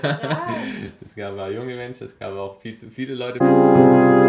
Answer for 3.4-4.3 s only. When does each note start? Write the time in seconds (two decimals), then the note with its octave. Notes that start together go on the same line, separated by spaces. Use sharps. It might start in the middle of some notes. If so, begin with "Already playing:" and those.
Already playing: C#3 G3 C4 F4 G#4
3.75 C3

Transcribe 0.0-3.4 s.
Ja, es gab auch junge Menschen, es gab auch viel zu viele Leute.